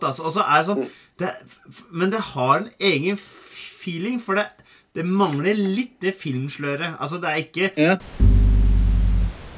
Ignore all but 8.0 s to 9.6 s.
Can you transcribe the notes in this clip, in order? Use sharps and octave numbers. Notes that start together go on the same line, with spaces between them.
G1 F2